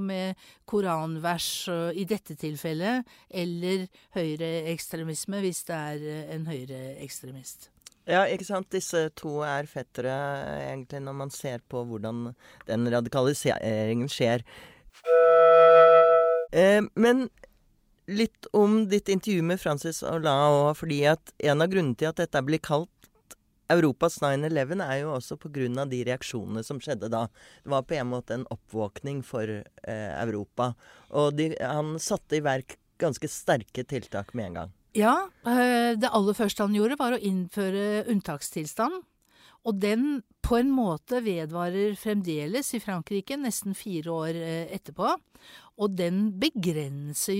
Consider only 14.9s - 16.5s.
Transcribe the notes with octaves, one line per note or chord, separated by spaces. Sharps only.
B4 E5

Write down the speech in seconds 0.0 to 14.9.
med koranvers eh, i dette tilfellet, eller høyreekstremisme hvis det er eh, en høyreekstremist. Ja, ikke sant. Disse to er fettere, egentlig, når man ser på hvordan den radikaliseringen skjer.